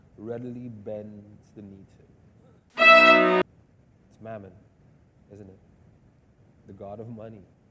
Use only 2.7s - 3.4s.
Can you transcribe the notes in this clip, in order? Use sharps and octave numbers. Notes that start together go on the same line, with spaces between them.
F#3 B3 D#4 E5